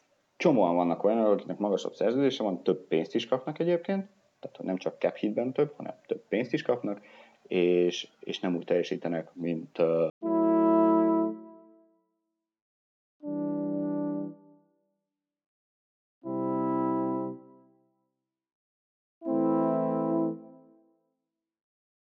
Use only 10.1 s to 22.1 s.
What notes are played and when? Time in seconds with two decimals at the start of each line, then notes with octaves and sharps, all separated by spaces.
10.23 F#3 A3 E4
13.23 E3 G3 D4
16.24 C3 G3 C4 E4
19.24 E3 A3 C4 E4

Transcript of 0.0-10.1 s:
Csomóan vannak olyanok, akiknek magasabb szerződése van, több pénzt is kapnak egyébként, tehát nem csak cap hitben több, hanem több pénzt is kapnak, és, és nem úgy teljesítenek, mint,